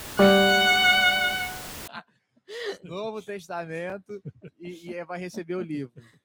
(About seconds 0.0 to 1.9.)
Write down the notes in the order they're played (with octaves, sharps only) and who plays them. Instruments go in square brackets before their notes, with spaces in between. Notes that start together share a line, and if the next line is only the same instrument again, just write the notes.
[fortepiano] G3 [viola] F#5